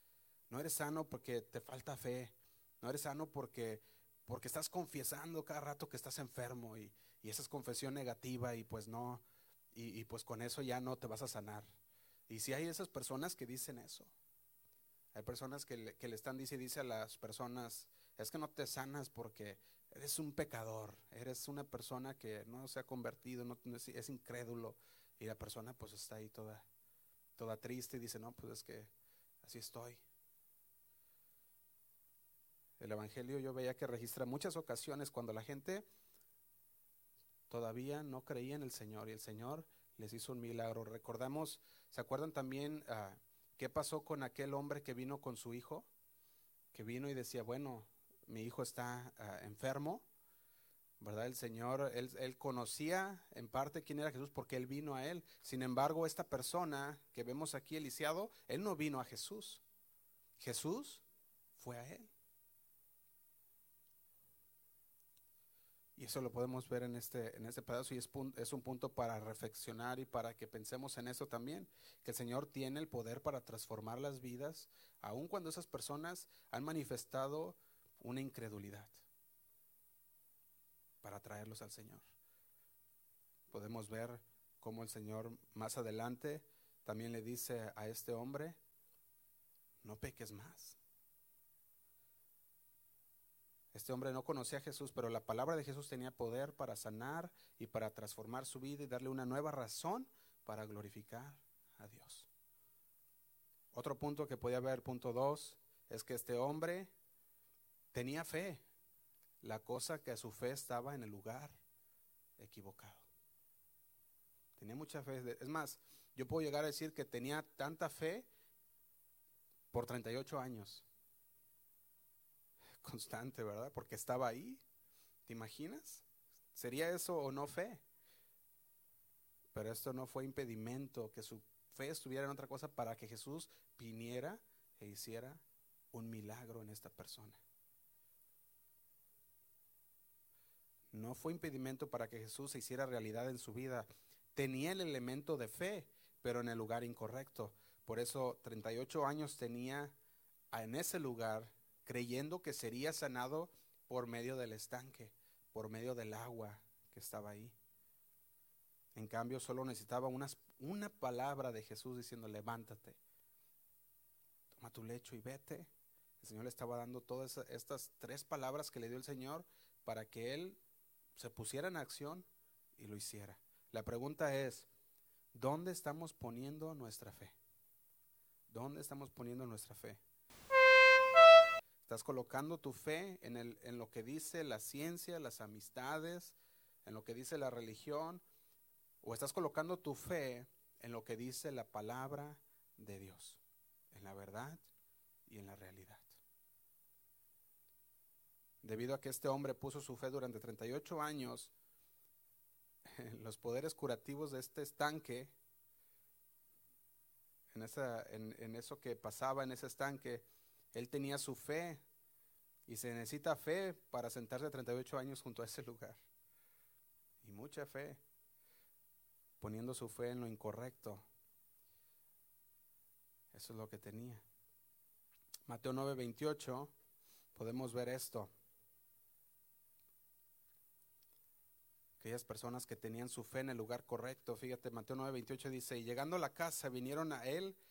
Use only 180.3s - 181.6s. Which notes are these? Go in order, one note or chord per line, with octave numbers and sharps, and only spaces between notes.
C5
E5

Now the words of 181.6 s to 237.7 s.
Estás colocando tu fe en, el, en lo que dice la ciencia, las amistades, en lo que dice la religión, o estás colocando tu fe en lo que dice la palabra de Dios, en la verdad y en la realidad. Debido a que este hombre puso su fe durante 38 años los poderes curativos de este estanque, en, esa, en, en eso que pasaba en ese estanque, él tenía su fe y se necesita fe para sentarse 38 años junto a ese lugar. Y mucha fe, poniendo su fe en lo incorrecto. Eso es lo que tenía. Mateo 9:28, podemos ver esto. Aquellas personas que tenían su fe en el lugar correcto. Fíjate, Mateo 9:28 dice, y llegando a la casa vinieron a él